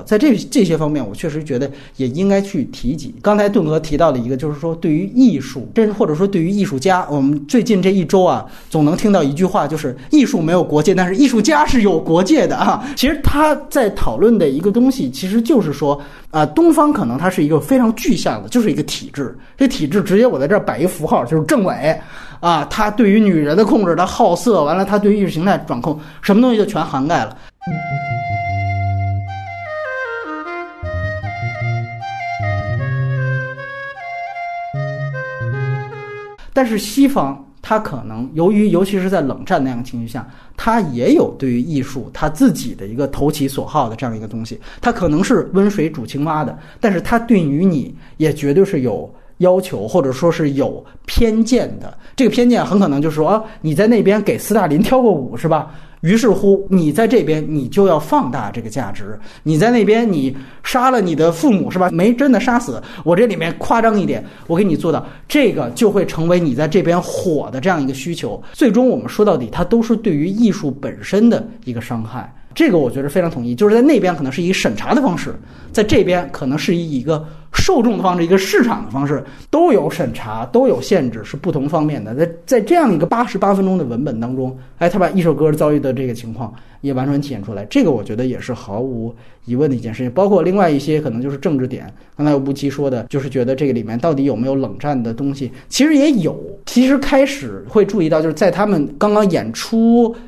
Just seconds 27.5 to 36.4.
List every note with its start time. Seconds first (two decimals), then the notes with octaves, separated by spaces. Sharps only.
27.61 G5
27.67 F3
27.71 D#3 F5
27.91 C#3
28.10 A#2
28.30 G#2
28.49 G2
29.27 G5
29.47 F5
29.66 D#5
29.85 C5
30.05 A#4
30.25 D#4
30.44 F4
30.83 F2 D#5
30.93 F2
31.03 G2
31.23 G#2 G5
31.27 F5
31.42 A#2
31.55 D#5
31.61 A#2 F5
32.00 G5
32.20 F5
32.39 G#2 F5
32.43 D#5
32.52 G2
32.61 G#2
32.70 A#2
32.79 C3 C#5
33.17 C5
33.56 C#5
33.95 G5
34.00 F5
34.27 G5
34.34 F5
34.74 C#3 D#5
35.13 C5
35.40 A#2
35.52 C3 G#4
35.91 A#4
35.94 G#4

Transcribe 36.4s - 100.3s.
但是西方，他可能由于，尤其是在冷战那样情绪下，他也有对于艺术他自己的一个投其所好的这样一个东西。他可能是温水煮青蛙的，但是他对于你也绝对是有要求，或者说是有偏见的。这个偏见很可能就是说啊，你在那边给斯大林跳过舞是吧？于是乎，你在这边你就要放大这个价值；你在那边你杀了你的父母是吧？没真的杀死，我这里面夸张一点，我给你做到这个，就会成为你在这边火的这样一个需求。最终我们说到底，它都是对于艺术本身的一个伤害。这个我觉得非常统一，就是在那边可能是以审查的方式，在这边可能是以一个。受众的方式，一个市场的方式，都有审查，都有限制，是不同方面的。在在这样一个八十八分钟的文本当中，哎，他把一首歌遭遇的这个情况也完全体现出来。这个我觉得也是毫无疑问的一件事情。包括另外一些可能就是政治点，刚才吴奇说的，就是觉得这个里面到底有没有冷战的东西，其实也有。其实开始会注意到，就是在他们刚刚演出。